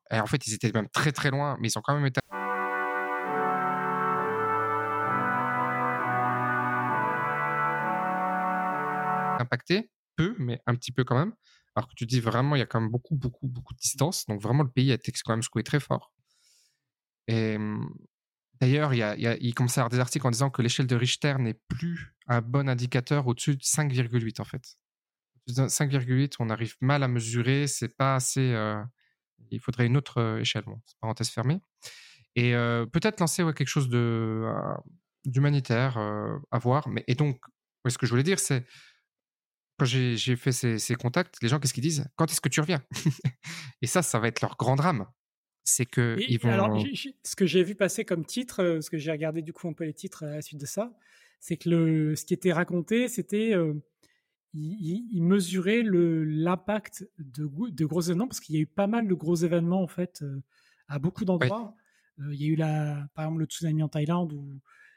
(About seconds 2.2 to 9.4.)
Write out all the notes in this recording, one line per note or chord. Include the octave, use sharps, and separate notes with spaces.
G3 D4 F#4 B4
D3 F#3 C4 F#4 A4
A2 G3 D4 A4
C3 G3 B3 E4 B4
B2 G3 B3 D4 F#4
D3 A3 E4 B4
F#3 A3 D4
D3 F#3 A3